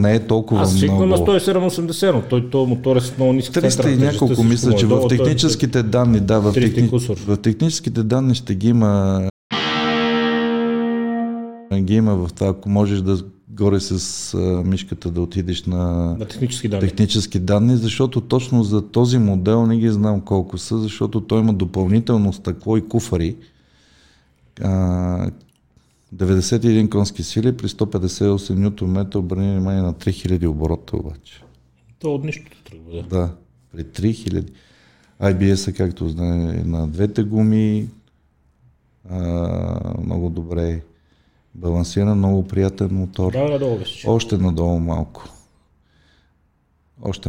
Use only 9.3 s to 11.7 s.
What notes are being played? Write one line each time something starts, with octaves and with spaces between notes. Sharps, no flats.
A#3 G4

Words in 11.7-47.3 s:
ги има в това, ако можеш да горе с а, мишката да отидеш на, На технически данни. технически данни, защото точно за този модел не ги знам колко са, защото той има допълнително стъкло и куфари. А, 91 конски сили при 158 ньютон метра, обърни внимание на 3000 оборота обаче. То от нищото тръгва, да. Да, при 3000. IBS-а, както знае, е на двете гуми, а, много добре балансиран, много приятен мотор. Да, надолу Весич. Още надолу малко. Още